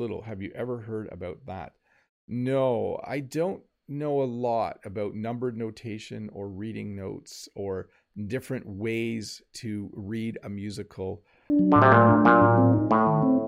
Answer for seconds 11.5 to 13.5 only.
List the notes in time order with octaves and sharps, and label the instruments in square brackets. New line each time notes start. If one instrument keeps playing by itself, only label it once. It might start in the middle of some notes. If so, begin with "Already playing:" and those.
Already playing: [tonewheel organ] D4
F#3
[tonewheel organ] A2 [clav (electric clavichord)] D3
[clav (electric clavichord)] C3
[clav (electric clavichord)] A#2 [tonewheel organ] A3
[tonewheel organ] D4
[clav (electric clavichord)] A#2 [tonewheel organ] F#3
[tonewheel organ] A2
C4
D#4
[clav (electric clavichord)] A2 [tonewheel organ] A3
[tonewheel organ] D#3
C4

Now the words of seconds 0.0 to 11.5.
little. Have you ever heard about that? No, I don't know a lot about numbered notation or reading notes or different ways to read a musical